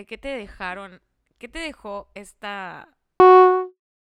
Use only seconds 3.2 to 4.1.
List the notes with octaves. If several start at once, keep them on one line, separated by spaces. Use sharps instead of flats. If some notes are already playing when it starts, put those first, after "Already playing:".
Already playing: F#4